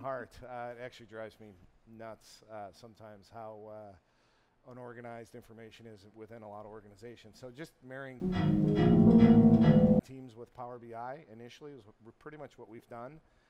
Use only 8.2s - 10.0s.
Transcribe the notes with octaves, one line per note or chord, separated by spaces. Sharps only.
F#3
G#1
G#2
G#3
A#1
A2
A#3
A1
A2
E3
E1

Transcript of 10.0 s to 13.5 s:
teams with Power BI initially is pretty much what we've done.